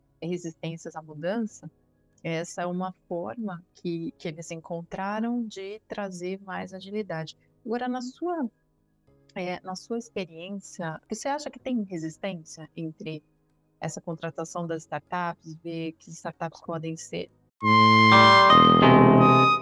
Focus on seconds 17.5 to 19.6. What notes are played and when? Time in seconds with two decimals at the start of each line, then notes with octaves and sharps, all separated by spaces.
17.63 A2 C6
18.12 G3
18.50 E1 D#5
18.82 C3 G#3 A3
19.20 D#6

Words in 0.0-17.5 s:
resistências à mudança, essa é uma forma que, que eles encontraram de trazer mais agilidade. Agora, na sua, é, na sua experiência, você acha que tem resistência entre essa contratação das startups, ver que startups podem ser